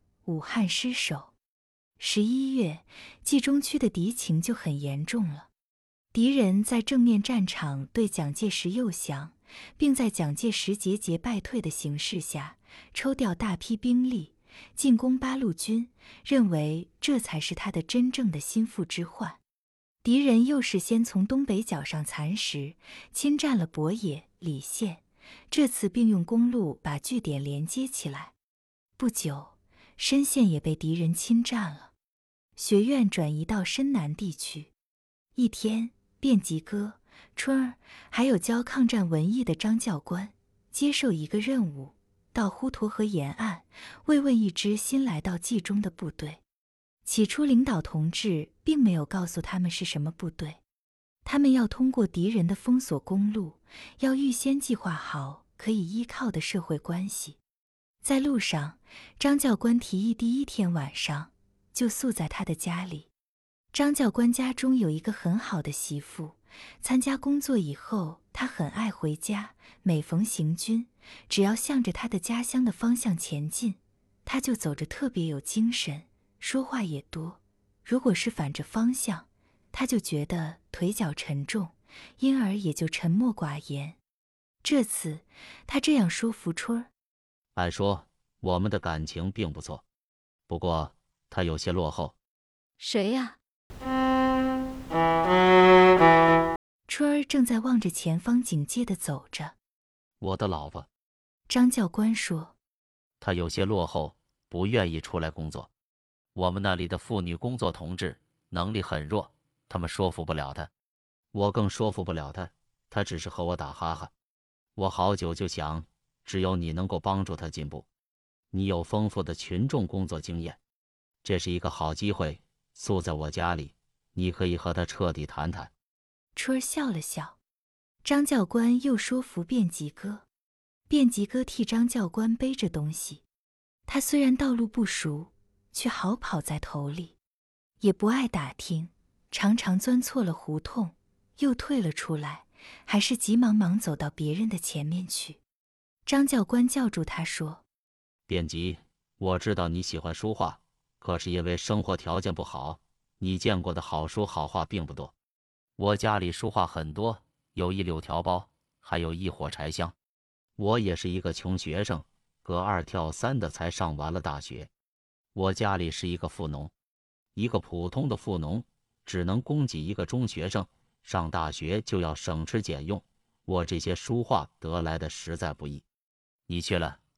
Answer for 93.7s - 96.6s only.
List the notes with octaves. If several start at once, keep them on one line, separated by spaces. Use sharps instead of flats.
C4
E3
F#3
E3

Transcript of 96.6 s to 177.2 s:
春儿正在望着前方警戒的走着。“我的老婆。”张教官说。“他有些落后，不愿意出来工作。我们那里的妇女工作同志。”能力很弱，他们说服不了他，我更说服不了他。他只是和我打哈哈。我好久就想，只有你能够帮助他进步。你有丰富的群众工作经验，这是一个好机会。宿在我家里，你可以和他彻底谈谈。春儿笑了笑。张教官又说服便吉哥，便吉哥替张教官背着东西。他虽然道路不熟，却好跑在头里。也不爱打听，常常钻错了胡同，又退了出来，还是急忙忙走到别人的前面去。张教官叫住他说：“编辑，我知道你喜欢书画，可是因为生活条件不好，你见过的好书好画并不多。我家里书画很多，有一柳条包，还有一火柴箱。我也是一个穷学生，隔二跳三的才上完了大学。我家里是一个富农。”一个普通的富农只能供给一个中学生上大学，就要省吃俭用。我这些书画得来的实在不易，你去了